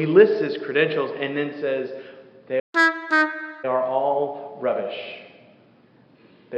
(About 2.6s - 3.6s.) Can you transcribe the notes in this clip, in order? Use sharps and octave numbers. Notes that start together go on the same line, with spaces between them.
E4
D#4